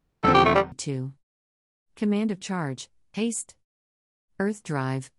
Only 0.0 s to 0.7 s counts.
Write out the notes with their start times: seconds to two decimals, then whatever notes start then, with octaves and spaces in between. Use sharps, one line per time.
0.24 E1 E2 D3 F3 C4 A4
0.34 G4
0.45 A3
0.55 G3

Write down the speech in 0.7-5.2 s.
2. Command of Charge, Haste. Earth Drive,